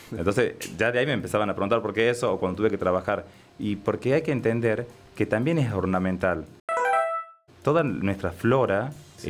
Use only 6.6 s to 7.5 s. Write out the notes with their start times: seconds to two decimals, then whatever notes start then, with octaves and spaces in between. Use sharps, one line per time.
6.69 E5
6.77 B4
6.85 G5
6.93 E5